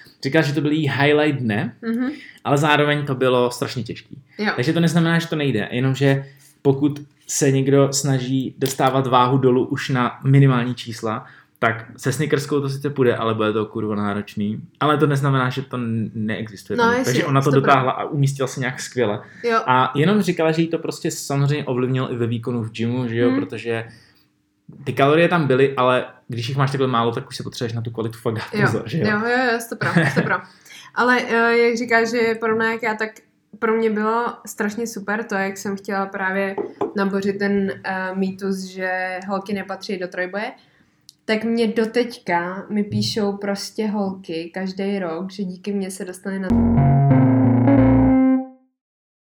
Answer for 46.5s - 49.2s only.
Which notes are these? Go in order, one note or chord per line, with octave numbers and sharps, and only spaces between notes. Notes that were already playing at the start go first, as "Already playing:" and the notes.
Already playing: F1 A#3
C#3
A#2 C4
A#2
C#4
A#1 C4